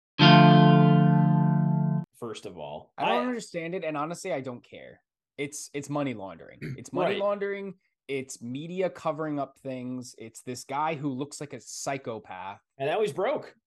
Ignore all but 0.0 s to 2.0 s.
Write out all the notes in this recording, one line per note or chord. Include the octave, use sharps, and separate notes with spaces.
D3 F3 A3 F4